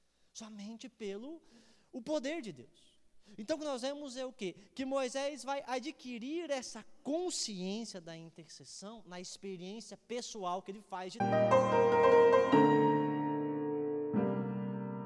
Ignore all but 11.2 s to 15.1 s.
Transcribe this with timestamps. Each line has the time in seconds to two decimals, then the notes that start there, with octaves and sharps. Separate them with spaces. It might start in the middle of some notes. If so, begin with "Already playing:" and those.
Already playing: A#2 G3 A#3 G5
11.32 D#5
11.51 C5
11.72 A#4
11.92 A#4
12.03 C5
12.12 A#4
12.32 C5
12.52 D3 A3 A#5
14.13 C3 G3 A#3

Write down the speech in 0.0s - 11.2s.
Somente pelo o poder de Deus. Então o que nós vemos é o quê? Que Moisés vai adquirir essa consciência da intercessão na experiência pessoal que ele faz de